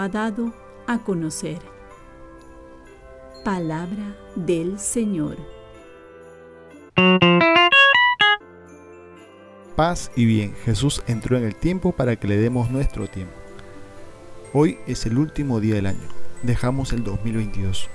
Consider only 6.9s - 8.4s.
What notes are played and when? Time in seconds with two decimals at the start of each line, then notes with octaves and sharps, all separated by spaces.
6.98 F#3
7.22 F3
7.41 E4
7.56 F4
7.72 C#5
7.95 B5
8.21 G#4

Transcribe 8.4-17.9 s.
paz y bien. Jesús entró en el tiempo para que le demos nuestro tiempo. Hoy es el último día del año. Dejamos el 2022,